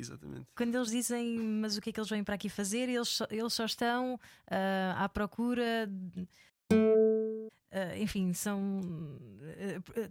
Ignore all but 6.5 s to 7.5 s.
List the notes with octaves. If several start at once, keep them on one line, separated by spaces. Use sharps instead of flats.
A3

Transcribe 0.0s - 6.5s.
exatamente? Quando eles dizem, mas o que é que eles vêm para aqui fazer? Eles só, eles só estão ah, à procura. de-